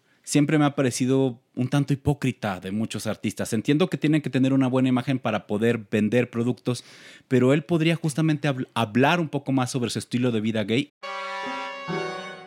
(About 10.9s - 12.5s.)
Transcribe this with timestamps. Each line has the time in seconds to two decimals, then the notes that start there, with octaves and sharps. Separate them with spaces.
11.04 G3 C#5
11.43 C4 G#4
11.88 D#3 E3 F#3 G3 F#5